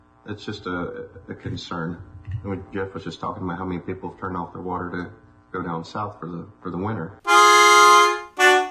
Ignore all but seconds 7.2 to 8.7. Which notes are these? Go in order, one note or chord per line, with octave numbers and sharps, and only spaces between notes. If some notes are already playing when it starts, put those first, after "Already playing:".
F4 G#4
D4 F#4